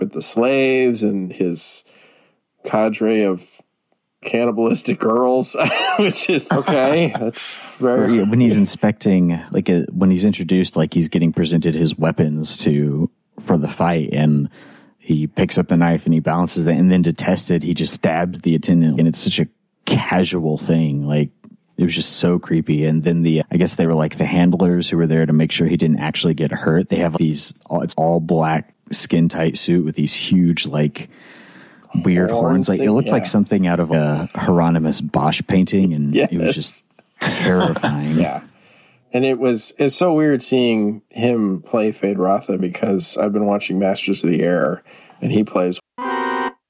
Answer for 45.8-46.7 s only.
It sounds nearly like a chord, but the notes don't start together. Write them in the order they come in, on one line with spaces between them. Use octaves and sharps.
B3 C4 G4 F#4 A#4